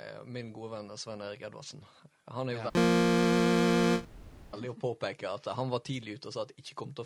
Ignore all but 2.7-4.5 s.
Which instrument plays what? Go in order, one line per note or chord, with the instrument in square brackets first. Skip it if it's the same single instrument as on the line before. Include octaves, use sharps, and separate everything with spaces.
[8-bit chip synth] F3 A#3